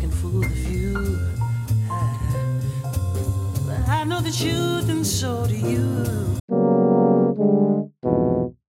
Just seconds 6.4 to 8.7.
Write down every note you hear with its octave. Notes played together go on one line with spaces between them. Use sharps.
C#3 F#3 G3 A#3 B3
D3 G3 G#3
C2 F2 G#2 B2 E3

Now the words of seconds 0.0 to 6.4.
can fool the few. But I know the truth, and so do you